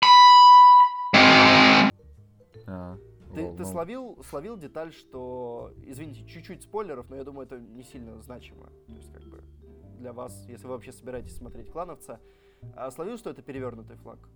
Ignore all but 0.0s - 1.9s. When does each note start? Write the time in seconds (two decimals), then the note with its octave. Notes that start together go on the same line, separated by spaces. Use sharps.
0.03 B5
1.14 G#3 C4